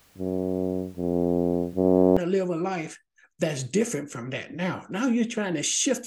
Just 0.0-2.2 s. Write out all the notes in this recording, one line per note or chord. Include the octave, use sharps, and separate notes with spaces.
F#2
F2
F#2